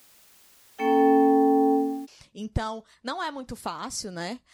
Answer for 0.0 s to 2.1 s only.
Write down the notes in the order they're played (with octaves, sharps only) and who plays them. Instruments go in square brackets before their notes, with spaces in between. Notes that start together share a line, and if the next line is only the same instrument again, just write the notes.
[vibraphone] A#3 C#4 A4 G5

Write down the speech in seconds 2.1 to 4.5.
Então, não é muito fácil, né?